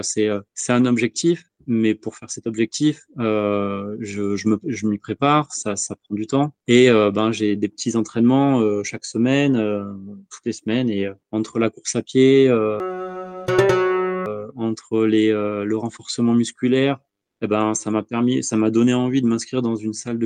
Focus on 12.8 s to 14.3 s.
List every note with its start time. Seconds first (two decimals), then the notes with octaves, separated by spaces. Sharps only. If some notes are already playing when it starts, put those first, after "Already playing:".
Already playing: F#3
13.48 F#3
13.59 G3
13.69 F#3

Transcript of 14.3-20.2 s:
entre les, le renforcement musculaire, eh ben, ça m'a permis, ça m'a donné envie de m'inscrire dans une salle de